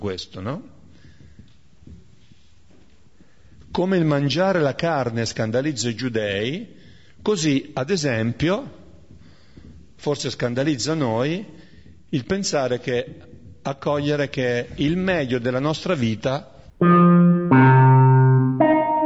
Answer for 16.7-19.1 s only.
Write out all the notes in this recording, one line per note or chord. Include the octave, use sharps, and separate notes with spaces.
F3
C3
D#4